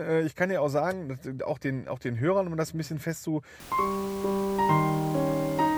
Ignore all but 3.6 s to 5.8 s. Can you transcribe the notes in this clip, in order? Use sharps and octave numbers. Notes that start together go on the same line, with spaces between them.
C6
G3 C#6
G3
A#5
D#3 C6
C#4
D#4 A#5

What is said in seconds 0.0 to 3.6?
Äh, ich kann ja auch sagen, auch den, auch den Hörern, um das ein bisschen fest zu,